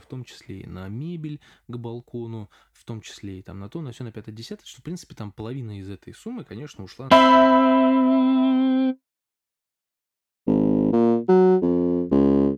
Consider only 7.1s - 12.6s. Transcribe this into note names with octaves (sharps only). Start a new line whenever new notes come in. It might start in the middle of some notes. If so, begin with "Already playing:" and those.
C4 E5 B5
G#1
A#2
F#3
F2
C#2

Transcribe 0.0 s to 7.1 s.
в том числе и на мебель к балкону, в том числе и там на то, на все, на пятое, десятое, что, в принципе, там половина из этой суммы, конечно, ушла